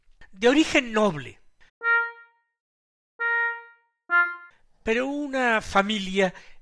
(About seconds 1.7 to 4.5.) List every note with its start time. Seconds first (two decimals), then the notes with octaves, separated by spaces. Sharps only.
1.84 A#4
3.20 A#4
4.11 F4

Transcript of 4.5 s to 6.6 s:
pero una familia